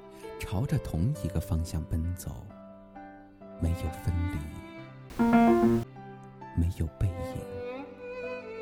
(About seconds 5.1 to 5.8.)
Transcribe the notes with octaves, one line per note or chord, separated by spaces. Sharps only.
A#3
A#3
F4
A#2